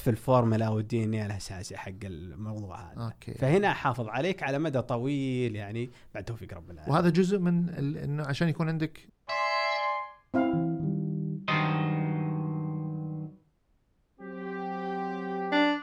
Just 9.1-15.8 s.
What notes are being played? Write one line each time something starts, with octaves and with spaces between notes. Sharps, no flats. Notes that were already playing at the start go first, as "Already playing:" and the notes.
D5 E5 G#5 C6
C4 E4 F5
E3
D#3 G3
G2 D#3 F#3 C5 D#5
F#3 C4 G4
D4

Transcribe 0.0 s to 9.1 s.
في ال formula وال DNA الاساسي حق الموضوع هذا. okay. فهنا أحافظ عليك على مدى طويل يعني بعد توفيق رب العالمين. وهذا جزء من إنه عشان يكون عندك